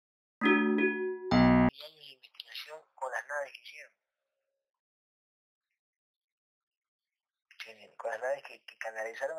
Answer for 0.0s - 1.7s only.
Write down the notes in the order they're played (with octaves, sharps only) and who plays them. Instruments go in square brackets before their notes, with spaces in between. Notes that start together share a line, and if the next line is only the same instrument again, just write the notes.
[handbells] A3 D4 F#4
F#4
[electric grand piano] B1 [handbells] G5